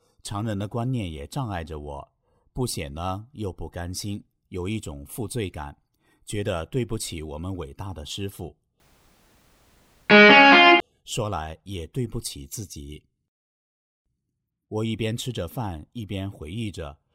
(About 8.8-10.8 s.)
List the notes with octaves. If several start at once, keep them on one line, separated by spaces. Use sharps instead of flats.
G#3
C#4
F4